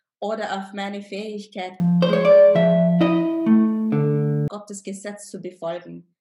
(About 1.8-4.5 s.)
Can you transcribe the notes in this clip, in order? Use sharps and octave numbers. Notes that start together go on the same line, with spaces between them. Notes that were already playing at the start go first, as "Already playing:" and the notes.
Already playing: F3
C5
G#3 C#5
D5
F3 E5
E4 D#5
A3
D3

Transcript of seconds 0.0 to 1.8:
oder auf meine Fähigkeit,